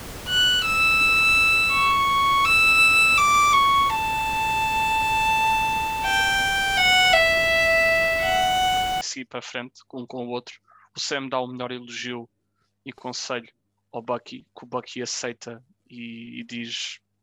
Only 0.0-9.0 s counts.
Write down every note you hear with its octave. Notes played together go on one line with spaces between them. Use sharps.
F#6
E6
C#6
E6
D6
C#6
A5
G5
F#5
E5
F#5